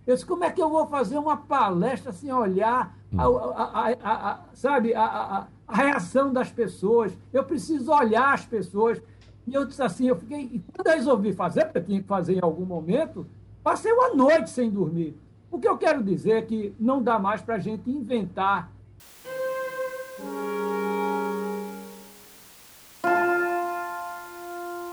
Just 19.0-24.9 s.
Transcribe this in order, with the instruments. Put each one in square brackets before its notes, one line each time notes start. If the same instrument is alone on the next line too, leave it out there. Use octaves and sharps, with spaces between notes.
[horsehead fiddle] C5
[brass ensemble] G3 C#4 G#4 A#4
[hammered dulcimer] F4 A5